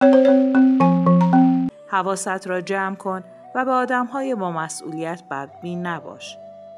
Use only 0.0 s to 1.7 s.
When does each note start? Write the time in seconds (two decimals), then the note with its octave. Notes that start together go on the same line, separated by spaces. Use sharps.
0.01 C4 C#5
0.13 C5
0.25 C4 C#5
0.55 C4
0.80 F3 G#5
1.06 F3
1.21 A#5
1.33 C4